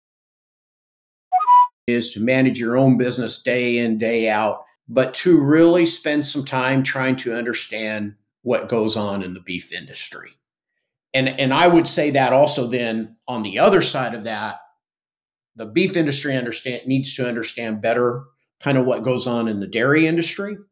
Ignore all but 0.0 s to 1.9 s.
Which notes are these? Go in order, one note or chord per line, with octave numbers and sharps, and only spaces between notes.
F#5
D#6
B5